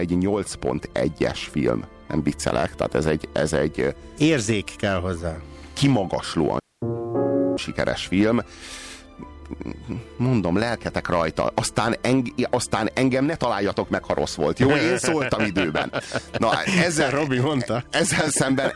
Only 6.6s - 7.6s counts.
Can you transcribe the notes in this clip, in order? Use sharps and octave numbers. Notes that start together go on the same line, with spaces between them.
A#2
F#3 C#4 G#4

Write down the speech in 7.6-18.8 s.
sikeres film mondom, lelketek rajta, aztán, eng, aztán engem ne találjatok meg, ha rossz volt. Jó, én szóltam időben. Na, ezzel, Robi mondta. Ezzel szemben,